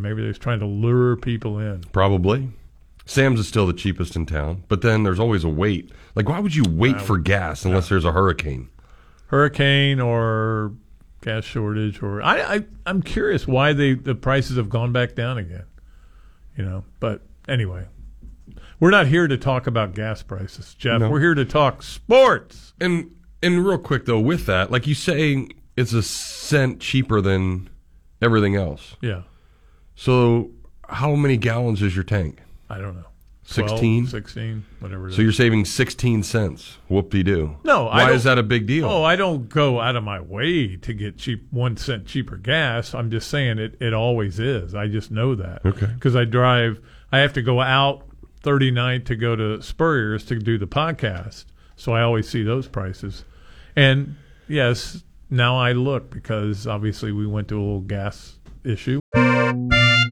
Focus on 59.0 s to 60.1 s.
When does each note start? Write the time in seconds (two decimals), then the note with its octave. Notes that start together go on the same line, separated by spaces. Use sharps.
59.14 B2 B3 A#4 C5 D5
59.71 A#2 D5 F5